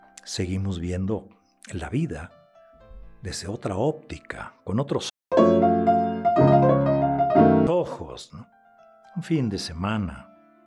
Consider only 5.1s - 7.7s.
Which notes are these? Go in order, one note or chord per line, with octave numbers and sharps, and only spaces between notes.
C5
F#2 F3 A3 C#5
F5
F5
F5
C#2 C#3 F3 D#5
D#5
F5
C5
C#5
D#5
F5
F5
D#5
F#2 D#3 A3 F5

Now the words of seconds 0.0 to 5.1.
seguimos viendo la vida desde otra óptica, con otros